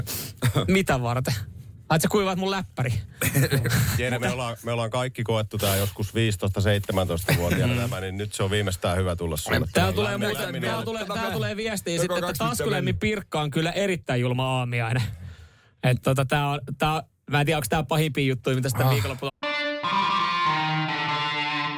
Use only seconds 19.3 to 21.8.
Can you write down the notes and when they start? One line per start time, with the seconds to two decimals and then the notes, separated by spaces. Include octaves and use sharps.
19.43 D4
19.84 F3
19.93 G3
20.02 F3
20.10 G3
20.19 F3
20.46 D#3
20.88 D3
21.08 D3